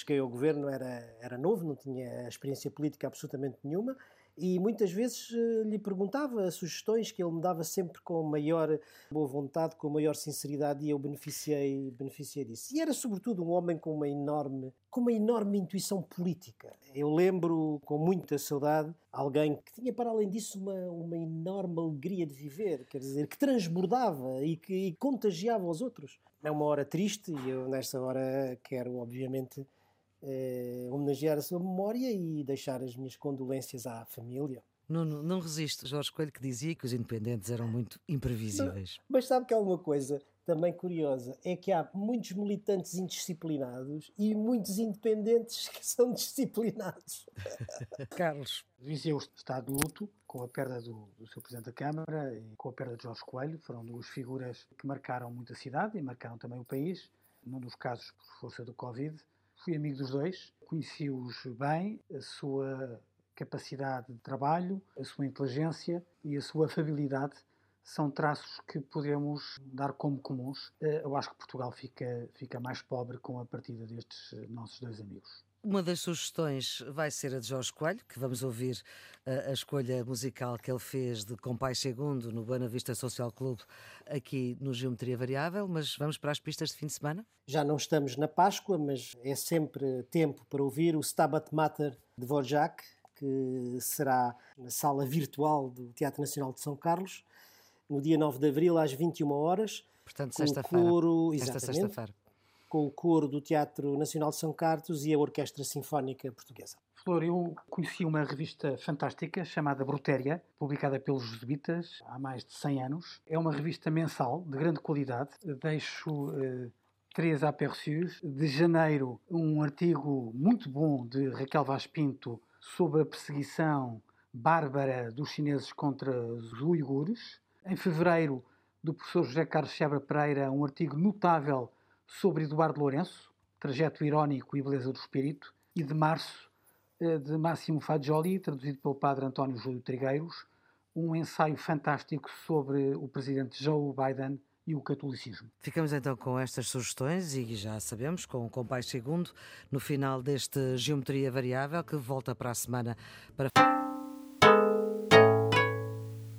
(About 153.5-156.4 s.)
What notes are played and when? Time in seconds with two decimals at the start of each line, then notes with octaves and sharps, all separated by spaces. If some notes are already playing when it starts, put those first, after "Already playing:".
153.56 C4 D4
154.42 G#3 B3 A4
155.11 A2 C#4 D#5 A#5
155.52 B4 C#5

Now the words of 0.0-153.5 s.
cheguei ao governo, era, era novo, não tinha experiência política absolutamente nenhuma, e muitas vezes eh, lhe perguntava sugestões que ele me dava sempre com maior boa vontade, com maior sinceridade e eu beneficiei, beneficiei disso. E era sobretudo um homem com uma enorme, com uma enorme intuição política. Eu lembro com muita saudade alguém que tinha para além disso uma, uma enorme alegria de viver, quer dizer, que transbordava e que e contagiava os outros. É uma hora triste e eu nesta hora quero obviamente eh, homenagear a sua memória e deixar as minhas condolências à família. Não, não, não resisto, Jorge Coelho, que dizia que os independentes eram muito imprevisíveis. Mas, mas sabe que há uma coisa também curiosa: é que há muitos militantes indisciplinados e muitos independentes que são disciplinados. Carlos. Viseu está de luto com a perda do, do seu Presidente da Câmara e com a perda de Jorge Coelho. Foram duas figuras que marcaram muito a cidade e marcaram também o país. Num dos casos, por força do Covid, Fui amigo dos dois, conheci-os bem, a sua capacidade de trabalho, a sua inteligência e a sua afabilidade são traços que podemos dar como comuns. Eh, eu acho que Portugal fica, fica mais pobre com a partida destes nossos dois amigos. Uma das sugestões vai ser a de Jorge Coelho, que vamos ouvir a, eh, a escolha musical que ele fez de Compai Segundo no Buena Vista Social Club aqui no Geometria Variável, mas vamos para as pistas de fim de semana? Já não estamos na Páscoa, mas é sempre tempo para ouvir o Stabat Mater de Dvorak, que será na sala virtual do Teatro Nacional de São Carlos, no dia 9 de abril às 21 horas. Portanto, sexta-feira. Esta sexta-feira com o coro do Teatro Nacional de São Carlos e a Orquestra Sinfónica Portuguesa. Flor, eu conheci uma revista fantástica chamada Brutéria, publicada pelos jesuítas há mais de 100 anos. É uma revista mensal de grande qualidade. Deixo eh, três aperçus. De janeiro, um artigo muito bom de Raquel Vaz Pinto sobre a perseguição bárbara dos chineses contra os uigures. Em fevereiro, do professor José Carlos Sebra Pereira, um artigo notável sobre Eduardo Lourenço, Trajeto Irónico e Beleza do Espírito, e de março, eh, de Máximo Fagioli, traduzido pelo padre António Júlio Trigueiros, um ensaio fantástico sobre o presidente Joe Biden e o catolicismo. Ficamos então com estas sugestões e já sabemos, com o Compais Segundo, no final deste Geometria Variável, que volta para a semana para